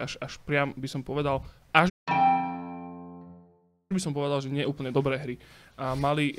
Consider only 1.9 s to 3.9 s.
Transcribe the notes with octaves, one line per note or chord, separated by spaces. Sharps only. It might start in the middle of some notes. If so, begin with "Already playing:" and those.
F2 G5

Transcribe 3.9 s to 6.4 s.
by som povedal, že nie úplne dobré hry. A mali,